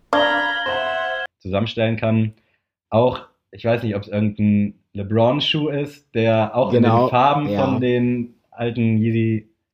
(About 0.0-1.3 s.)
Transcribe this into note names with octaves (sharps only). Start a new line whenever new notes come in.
D4 F5 A#5 B5 F6 G#6 G7
C5 E5 F#5